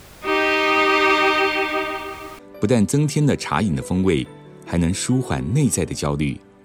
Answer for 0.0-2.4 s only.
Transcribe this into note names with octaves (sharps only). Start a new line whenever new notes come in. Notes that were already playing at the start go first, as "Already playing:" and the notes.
D#4 G4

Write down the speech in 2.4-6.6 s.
不但增添了茶饮的风味，还能舒缓内在的焦虑。